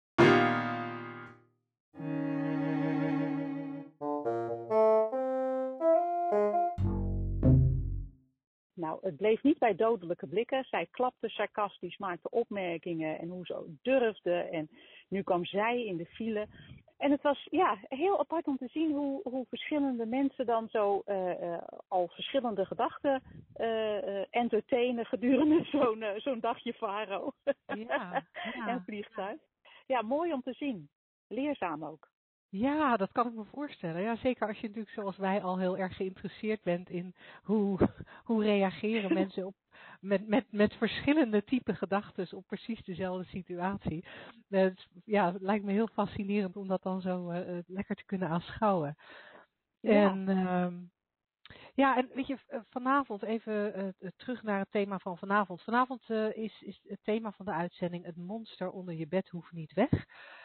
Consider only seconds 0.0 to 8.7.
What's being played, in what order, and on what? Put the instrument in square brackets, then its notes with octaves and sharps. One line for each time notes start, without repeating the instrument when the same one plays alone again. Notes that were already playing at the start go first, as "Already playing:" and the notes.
[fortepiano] A#2 D#3 A#3 B3 F4 G4
[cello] D#3 C#4
[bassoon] D3
A#2
A#2
A3
C4
E4
F4
G#3
F4
[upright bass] F#1
[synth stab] D#2 C3